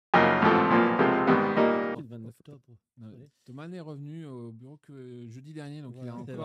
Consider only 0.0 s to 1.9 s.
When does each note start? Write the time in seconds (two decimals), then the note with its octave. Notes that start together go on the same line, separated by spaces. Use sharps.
0.14 F#2 C#3 F3 A#3 D#4
0.42 A1 G#2 F3 A3 C4
0.70 B1 A#2 F3 A#3
0.99 C#2 C3 F3 G#3 C4
1.27 G#2 D#3 G3 B3
1.56 A#2 G3 A#3 D#4